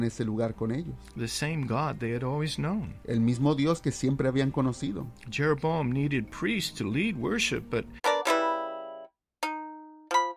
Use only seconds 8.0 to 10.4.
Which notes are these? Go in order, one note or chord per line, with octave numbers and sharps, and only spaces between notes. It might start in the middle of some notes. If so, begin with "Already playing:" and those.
B3 D4 A#4 D5
C#3 G3 E4 B4
D#4
F3 B5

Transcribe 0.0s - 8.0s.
ese lugar con ellos, The same God they had always known. el mismo Dios que siempre habían conocido. Jeroboam needed priests to lead worship, but